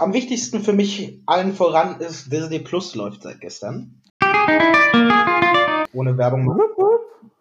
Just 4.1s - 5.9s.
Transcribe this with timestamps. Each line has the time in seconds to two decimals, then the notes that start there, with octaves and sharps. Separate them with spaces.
4.22 G4
4.34 G#4
4.48 D#4
4.60 E4
4.74 D5
4.94 A#3
5.10 G#4
5.27 F4
5.42 F4
5.54 D5
5.68 D#4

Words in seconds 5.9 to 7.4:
Ohne Werbung.